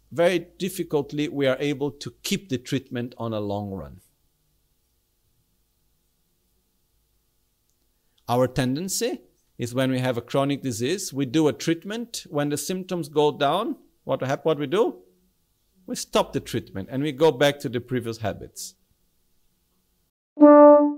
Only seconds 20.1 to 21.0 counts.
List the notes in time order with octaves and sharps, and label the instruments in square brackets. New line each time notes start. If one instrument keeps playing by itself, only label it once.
[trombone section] D4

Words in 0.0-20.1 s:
very difficultly we are able to keep the treatment on a long run. Our tendency is when we have a chronic disease, we do a treatment. When the symptoms go down, what, what we do? We stop the treatment and we go back to the previous habits.